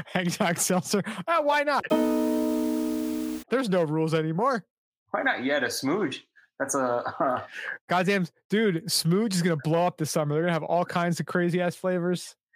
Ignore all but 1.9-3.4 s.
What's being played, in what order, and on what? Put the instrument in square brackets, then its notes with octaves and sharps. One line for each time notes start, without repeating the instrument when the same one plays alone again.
[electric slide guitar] B3 D#4 A4 D#5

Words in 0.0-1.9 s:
eggnog seltzer. Ah, why not?